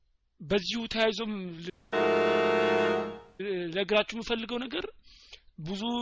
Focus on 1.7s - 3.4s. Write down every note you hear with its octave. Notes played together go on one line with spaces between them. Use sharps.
G#2 F3 G#3 A3 F#4 A#4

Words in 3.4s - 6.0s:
ለግራችሁ የምፈልገው ነገር ብዙ